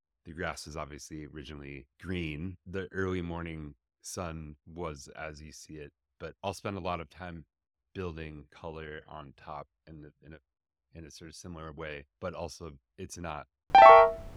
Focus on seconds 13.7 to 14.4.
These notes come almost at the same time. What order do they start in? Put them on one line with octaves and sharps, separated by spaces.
G5 A5 E5 C#6 A#4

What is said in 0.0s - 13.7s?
The grass is obviously originally green. The early morning sun was as you see it, but I'll spend a lot of time building color on top in, the, in a in a sort of similar way, but also it's not